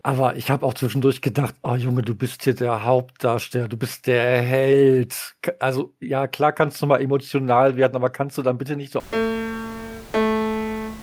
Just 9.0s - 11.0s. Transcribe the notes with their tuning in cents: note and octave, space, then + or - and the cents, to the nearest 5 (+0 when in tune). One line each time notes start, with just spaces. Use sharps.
A3 +35
A3 -10